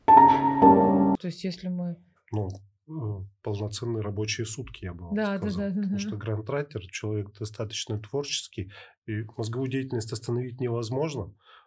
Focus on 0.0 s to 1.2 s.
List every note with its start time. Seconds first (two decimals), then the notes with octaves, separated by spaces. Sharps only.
0.08 A5
0.16 C#3 A#5
0.62 G3 A#3 C#4 A5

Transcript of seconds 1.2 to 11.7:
То есть, если мы... Ну, э, полноценные рабочие сутки, я бы вам да, сказал. Да, да, Потому да. что грантрайтер человек достаточно творческий, и мозговую деятельность остановить невозможно.